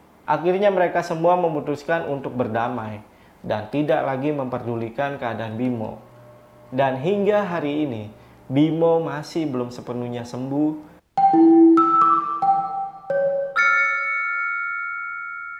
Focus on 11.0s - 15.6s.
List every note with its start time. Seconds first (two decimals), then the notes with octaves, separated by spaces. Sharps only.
11.17 G5
11.33 E4
11.77 E6
12.01 D6
12.42 G5
13.10 C#5
13.56 E6 F6 A6 C#7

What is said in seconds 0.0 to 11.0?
akhirnya mereka semua memutuskan untuk berdamai dan tidak lagi memperdulikan keadaan Bimo. Dan hingga hari ini, Bimo masih belum sepenuhnya sembuh